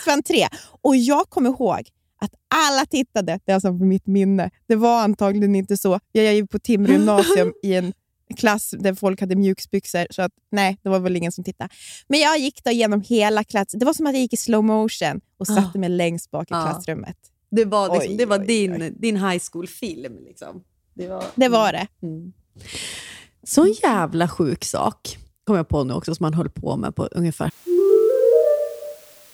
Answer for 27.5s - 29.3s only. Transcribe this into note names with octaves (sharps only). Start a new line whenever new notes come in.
F4
G4
A4
C5
A#4
D#5
D5